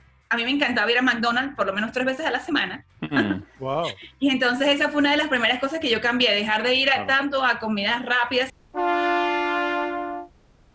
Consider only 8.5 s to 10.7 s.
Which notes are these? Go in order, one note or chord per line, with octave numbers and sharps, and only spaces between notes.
D4 F4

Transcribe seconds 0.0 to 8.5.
a mí me encantaba ir a McDonald's por lo menos tres veces a la semana. Mm. wow. Y entonces esa fue una de las primeras cosas que yo cambié, dejar de ir a, tanto a comidas rápidas.